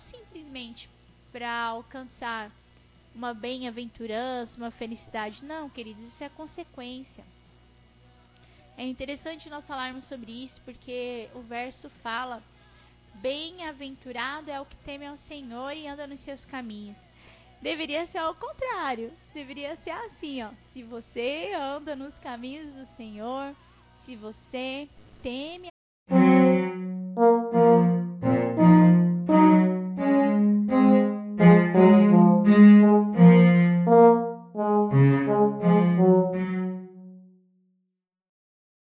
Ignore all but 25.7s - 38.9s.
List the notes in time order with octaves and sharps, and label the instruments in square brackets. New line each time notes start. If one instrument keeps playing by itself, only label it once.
[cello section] F#3 [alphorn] C4
[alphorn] A#3
[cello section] F3 [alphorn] A#3
[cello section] A#2 [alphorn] C4
[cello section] F3 [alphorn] D#4
[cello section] F#3 [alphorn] D#4
[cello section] G#3 [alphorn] C#4
[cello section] G#3 [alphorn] C4
[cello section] F3 [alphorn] G#3
[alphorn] F#3 [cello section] G#3
[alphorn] F3
[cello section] G#3
[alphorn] G#3
[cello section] F3 [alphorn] A#3
[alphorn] A#3
G#3
[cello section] C#3
[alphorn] G#3
[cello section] F3 [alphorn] G#3
[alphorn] F#3
[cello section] F#3